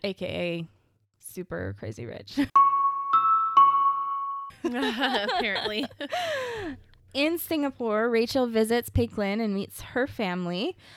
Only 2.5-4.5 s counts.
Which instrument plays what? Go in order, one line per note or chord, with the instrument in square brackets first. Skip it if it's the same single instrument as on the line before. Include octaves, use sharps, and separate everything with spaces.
[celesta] C#6
E6
C#6